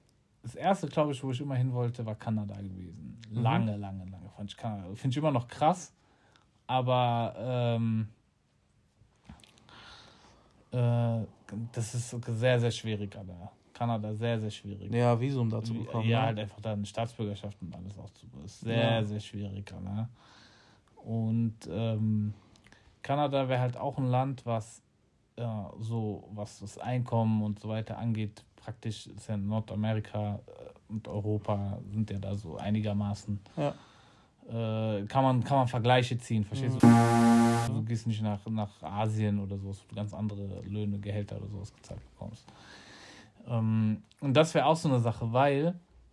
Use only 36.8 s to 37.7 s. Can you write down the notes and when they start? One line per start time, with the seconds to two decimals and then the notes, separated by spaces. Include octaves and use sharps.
36.83 A#2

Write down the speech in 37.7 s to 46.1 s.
Mhm. Du gehst nicht nach, nach Asien oder sowas, wo du ganz andere Löhne, Gehälter oder sowas gezahlt bekommst. Ähm, und das wäre auch so eine Sache, weil